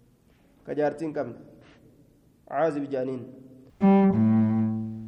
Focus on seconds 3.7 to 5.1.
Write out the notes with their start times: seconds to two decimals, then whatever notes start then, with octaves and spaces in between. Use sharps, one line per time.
3.81 G3
4.14 A2